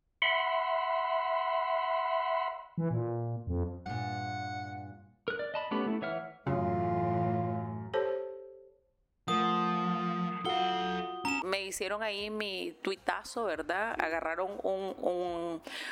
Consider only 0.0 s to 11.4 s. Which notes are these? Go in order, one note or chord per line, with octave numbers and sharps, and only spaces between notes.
E5 F#5 B5 C6
E3
A#2
F2
G2 A#2 F#5
A#4 F#6
D5
D#5 A5 B5
A3 B3 C#4 G4 B5
A3 E4
E3 C#5 E5 F#5 F6
F#2 A2 C#3 E3 F4
G4 A4 C5 C#5 A5
F3 A3 A#4 F#5 D#6
F4 F#4 A4 F5 F#5 G7
C#4 A#5 E7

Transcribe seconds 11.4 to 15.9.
me hicieron ahí mi tuitazo, ¿verdad? Agarraron un, un,